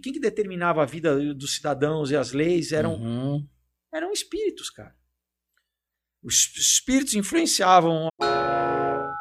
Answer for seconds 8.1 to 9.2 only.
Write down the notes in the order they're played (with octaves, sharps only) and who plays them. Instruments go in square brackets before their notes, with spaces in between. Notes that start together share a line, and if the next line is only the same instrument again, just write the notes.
[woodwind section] E2 A#2 C#3 [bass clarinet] F4 [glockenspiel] G#5 E6 F#6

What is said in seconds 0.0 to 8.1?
quem que determinava a vida dos cidadãos e as leis eram, uhum. eram espíritos, cara. Os espíritos influenciavam